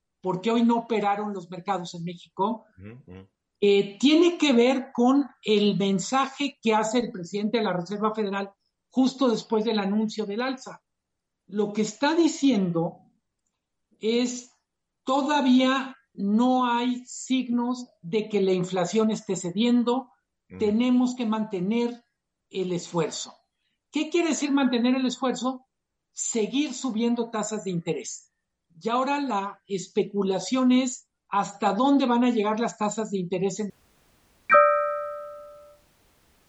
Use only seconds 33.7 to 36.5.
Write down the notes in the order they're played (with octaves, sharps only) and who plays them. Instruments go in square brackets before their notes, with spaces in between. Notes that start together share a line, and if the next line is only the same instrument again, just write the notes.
[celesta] D5 D#6 E6 G6 A#6 D7